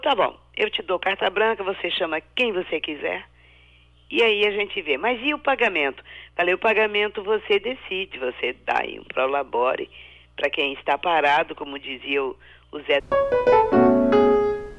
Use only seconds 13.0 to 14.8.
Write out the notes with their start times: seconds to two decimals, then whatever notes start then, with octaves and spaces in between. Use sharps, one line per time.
13.12 C#5
13.32 B4
13.47 B4
13.52 A4
13.72 B2 A3 C#4 F#4
14.12 G#4